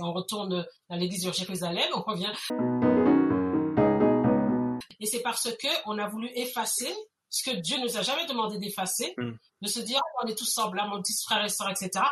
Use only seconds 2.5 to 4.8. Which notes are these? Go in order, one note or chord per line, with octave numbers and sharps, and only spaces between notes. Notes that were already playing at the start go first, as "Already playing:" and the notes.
Already playing: B3 D#4
B2
F#2 B3 D#4
G#4
D#3 C#4 F#4
F#2
D#3
C#2 D#4 G#4
B2 D#4 G#4
C#2 B3 D#4
B2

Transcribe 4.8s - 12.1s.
et c'est parce que on a voulu effacer ce que Dieu nous a jamais demandé d'effacer, Mhm. de se dire on est tous semblables, on est tous frères et sœurs, etc.